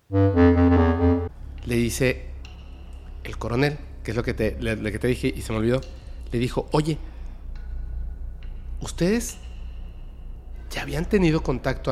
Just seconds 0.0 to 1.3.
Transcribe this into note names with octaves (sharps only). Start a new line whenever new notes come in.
G2
F2
F2
F2
E2
F2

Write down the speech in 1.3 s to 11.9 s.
le dice el coronel, que es lo que te, que te dije y se me olvidó, le dijo, oye, ¿ustedes ya habían tenido contacto